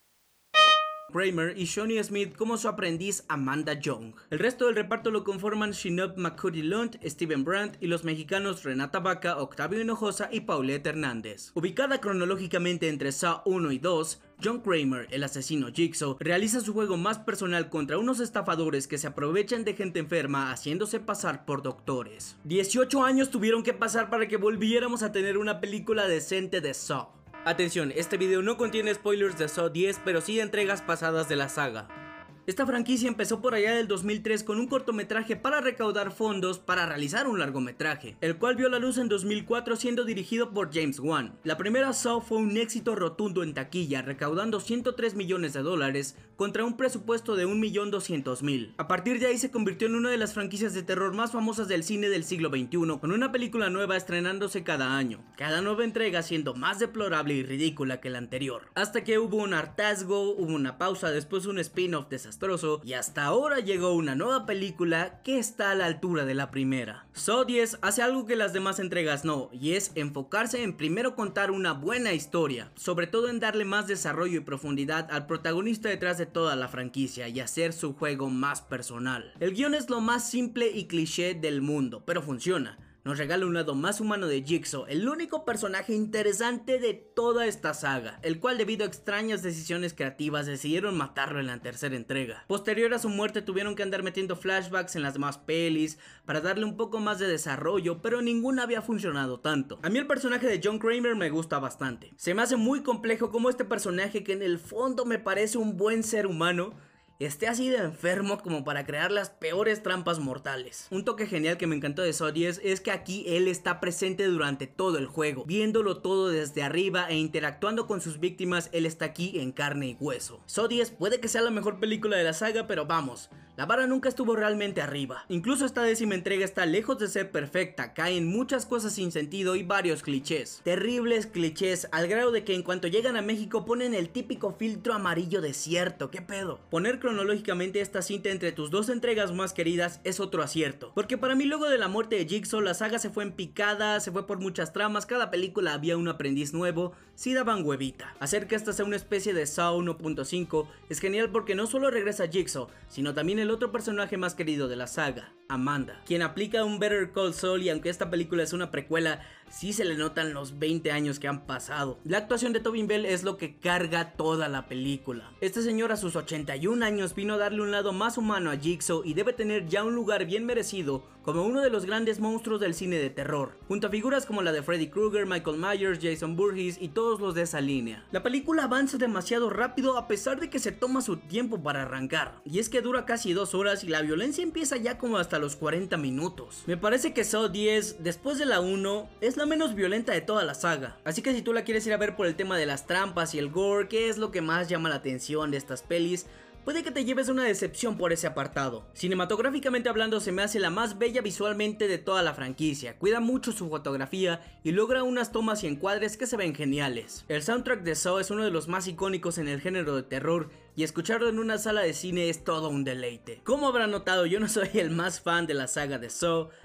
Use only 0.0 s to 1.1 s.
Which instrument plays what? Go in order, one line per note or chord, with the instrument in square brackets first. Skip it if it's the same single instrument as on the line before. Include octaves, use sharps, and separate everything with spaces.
[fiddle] D#5